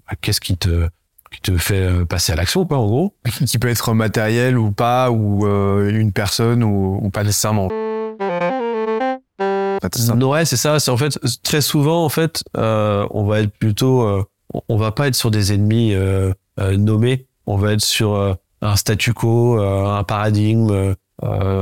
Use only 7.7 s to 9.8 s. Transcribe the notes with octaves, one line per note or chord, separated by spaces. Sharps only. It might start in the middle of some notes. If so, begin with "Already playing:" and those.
Already playing: A3
G3
F3
F3
C4
A#3
A3
A3
C4
G3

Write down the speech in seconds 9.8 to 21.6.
fait. Ça. Non, ouais, c'est ça. C'est en fait très souvent en fait, euh, on va être plutôt, euh, on- va pas être sur des ennemis euh, euh, nommés. On va être sur euh, un statu quo, euh, un paradigme,